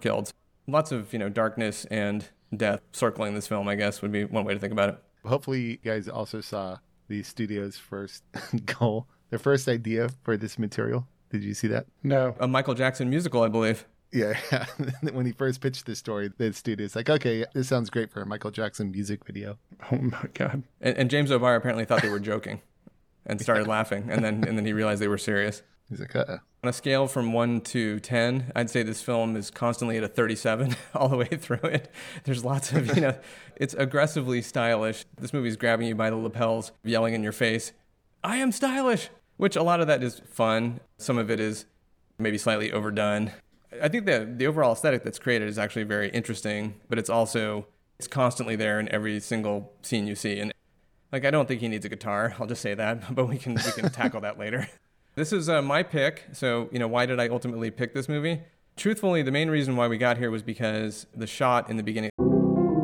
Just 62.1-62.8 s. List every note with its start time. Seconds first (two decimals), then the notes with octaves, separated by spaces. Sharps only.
62.18 C3 E3 G3 F#4
62.32 G4
62.44 F#4
62.56 F4
62.68 D#3 E4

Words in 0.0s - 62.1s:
killed. Lots of you know darkness and death circling this film, I guess, would be one way to think about it. Hopefully, you guys also saw the studio's first goal, their first idea for this material. Did you see that? No, A Michael Jackson musical, I believe. Yeah, when he first pitched this story, the studio's like, okay, this sounds great for a Michael Jackson music video. Oh my god. And, and James O'Barr apparently thought they were joking, and started laughing, and then and then he realized they were serious. He's like, uh On a scale from 1 to 10, I'd say this film is constantly at a 37 all the way through it. There's lots of, you know, it's aggressively stylish. This movie's grabbing you by the lapels, yelling in your face, I am stylish, which a lot of that is fun. Some of it is maybe slightly overdone. I think the the overall aesthetic that's created is actually very interesting, but it's also it's constantly there in every single scene you see. And like I don't think he needs a guitar. I'll just say that, but we can we can tackle that later. This is uh, my pick. So, you know, why did I ultimately pick this movie? Truthfully, the main reason why we got here was because the shot in the beginning